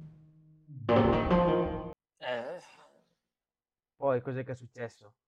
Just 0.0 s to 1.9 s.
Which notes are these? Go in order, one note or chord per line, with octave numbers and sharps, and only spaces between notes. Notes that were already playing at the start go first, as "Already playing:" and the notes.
Already playing: D#3
G#2
A#2
C3
D3
D#3
D#3
F3
D#3
D#3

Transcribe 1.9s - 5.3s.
Eh, Poi cos'è che è successo?